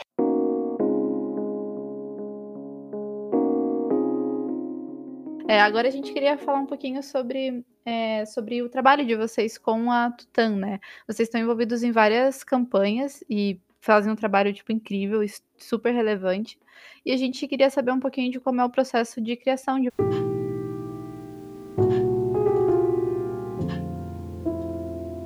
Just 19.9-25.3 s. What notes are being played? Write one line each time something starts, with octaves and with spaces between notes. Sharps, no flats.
B1 A2 E3 G4
C2 A#2 F#4
G#4
G4
F#4
F4
F1 F2 D3
E4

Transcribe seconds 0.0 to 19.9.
É, agora a gente queria falar um pouquinho sobre, é, sobre o trabalho de vocês com a Tutan, né? Vocês estão envolvidos em várias campanhas e fazem um trabalho tipo incrível super relevante. E a gente queria saber um pouquinho de como é o processo de criação de